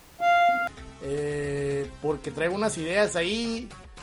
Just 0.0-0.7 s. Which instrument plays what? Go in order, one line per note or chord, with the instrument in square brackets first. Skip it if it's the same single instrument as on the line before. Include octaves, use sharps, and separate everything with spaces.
[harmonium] F5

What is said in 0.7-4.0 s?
eh, porque traigo unas ideas ahí